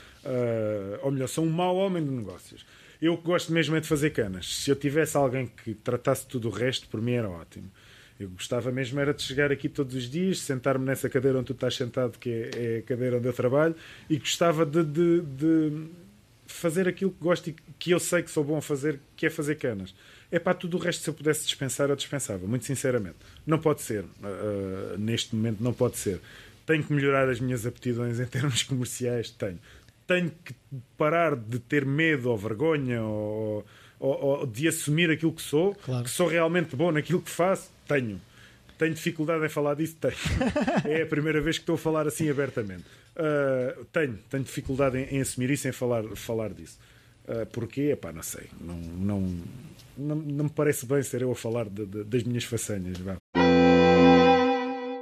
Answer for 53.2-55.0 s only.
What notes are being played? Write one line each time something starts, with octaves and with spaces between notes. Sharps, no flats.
F2 C4 B4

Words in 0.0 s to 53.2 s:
Uh, ou melhor, sou um mau homem de negócios. Eu gosto mesmo é de fazer canas. Se eu tivesse alguém que tratasse tudo o resto, por mim era ótimo. Eu gostava mesmo era de chegar aqui todos os dias, sentar-me nessa cadeira onde tu estás sentado, que é, é a cadeira onde eu trabalho, e gostava de, de, de fazer aquilo que gosto e que eu sei que sou bom a fazer, que é fazer canas. É para tudo o resto, se eu pudesse dispensar, eu dispensava, muito sinceramente. Não pode ser, uh, neste momento não pode ser. Tenho que melhorar as minhas aptidões em termos comerciais, tenho. Tenho que parar de ter medo ou vergonha ou, ou, ou de assumir aquilo que sou, claro. que sou realmente bom naquilo que faço, tenho tenho dificuldade em falar disso? Tenho. é a primeira vez que estou a falar assim abertamente. Uh, tenho, tenho dificuldade em, em, assumir isso, em falar, falar disso. Uh, porquê? Epá, não sei. Não, não, não, não me parece bem ser eu a falar de, de, das minhas façanhas, vá,